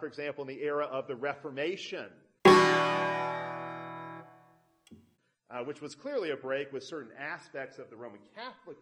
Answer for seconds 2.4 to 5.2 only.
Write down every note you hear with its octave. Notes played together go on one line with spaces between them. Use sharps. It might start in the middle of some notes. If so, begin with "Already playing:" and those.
B2 E3 G3 D4 F#4 C#6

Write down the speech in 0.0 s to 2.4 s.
example, in the era of the Reformation,